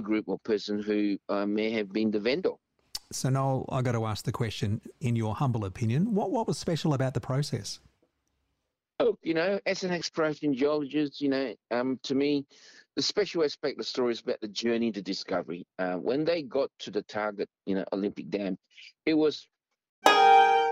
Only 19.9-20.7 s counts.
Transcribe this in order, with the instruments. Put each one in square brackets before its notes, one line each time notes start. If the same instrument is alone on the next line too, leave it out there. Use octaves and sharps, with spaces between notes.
[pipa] G#4 [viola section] A#4 G5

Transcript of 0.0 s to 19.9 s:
group or person who uh, may have been the vendor. So, Noel, I got to ask the question in your humble opinion, what, what was special about the process? Look, you know, as an exploration geologist, you know, um, to me, the special aspect of the story is about the journey to discovery. Uh, when they got to the target, you know, Olympic Dam, it was